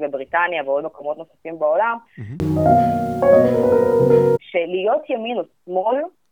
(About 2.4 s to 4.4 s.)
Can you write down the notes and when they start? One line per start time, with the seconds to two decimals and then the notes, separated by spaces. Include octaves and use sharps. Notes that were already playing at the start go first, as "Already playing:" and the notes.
Already playing: F#2 D#3 F#3
2.56 D#5
2.66 B2 F#3 A#3 F5
3.22 C#5
3.32 B2 A#3 D#5
3.44 B4
3.54 A#4
3.63 B4
3.72 A#4
3.82 B4
3.91 A#4
3.99 C#3 F#3 B3 B4
4.10 A#4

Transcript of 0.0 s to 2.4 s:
ובריטניה ועוד מקומות נוספים בעולם, mm-hmm.